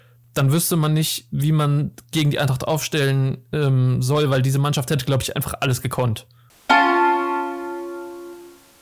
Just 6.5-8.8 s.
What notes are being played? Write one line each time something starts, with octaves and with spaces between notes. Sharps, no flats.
C#4 F4 A5